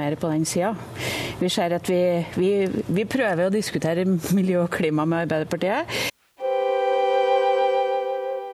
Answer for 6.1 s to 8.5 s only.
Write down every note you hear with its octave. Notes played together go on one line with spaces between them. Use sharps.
G4 B4 C5 G5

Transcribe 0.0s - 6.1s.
mer på den sida. Vi ser at vi, vi, vi, prøver å diskutere miljø og klima med Arbeiderpartiet.